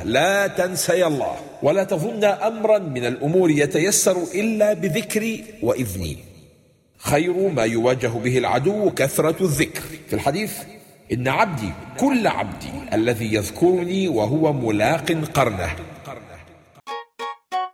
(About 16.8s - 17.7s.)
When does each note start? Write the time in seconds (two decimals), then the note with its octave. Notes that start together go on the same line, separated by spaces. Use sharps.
16.87 A#4 C#5 G#5 C#6
17.19 A#4 C#5 G#5 C#6
17.52 F#4 C#5 F#5 C#6